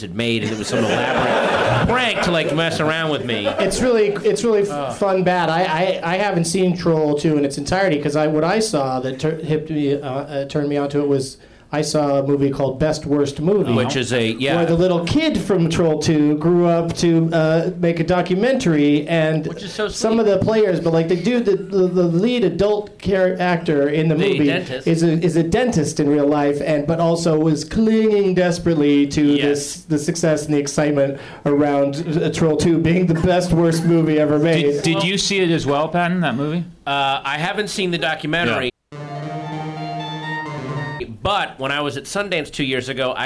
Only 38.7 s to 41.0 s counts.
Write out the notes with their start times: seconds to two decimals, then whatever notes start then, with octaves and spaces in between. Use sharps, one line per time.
38.92 D3
39.07 F5
39.15 D#5
39.22 D#3 F5
39.42 A5
39.53 D#3 G5
39.77 F5
40.00 A5
40.23 A#5
40.46 D3 C6
40.57 C3
40.69 D3
40.77 A#5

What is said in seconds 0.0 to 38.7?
had made, and it was some elaborate prank to like mess around with me. It's really, it's really fun. Bad. I, I, I haven't seen Troll two in its entirety because I, what I saw that tur- hipped me, uh, uh, turned me onto it was I saw a movie called Best Worst Movie, which is a yeah. where the little kid from Troll two grew up to uh, make a documentary, and Which is so some of the players, but like the dude, the, the, the lead adult char- actor in the, The movie dentist. is a is a dentist in real life, and but also was clinging desperately to Yes. this the success and the excitement around uh, Troll 2 being the best worst movie ever made. Did, did you see it as well, Patton? That movie? Uh, I haven't seen the documentary,